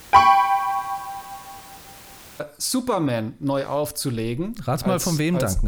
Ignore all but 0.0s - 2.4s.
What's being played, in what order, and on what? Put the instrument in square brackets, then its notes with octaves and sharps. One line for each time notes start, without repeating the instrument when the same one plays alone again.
[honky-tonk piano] G5 B5 C#6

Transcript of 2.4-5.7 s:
äh, Superman neu aufzulegen. Rate mal von wem, Danken.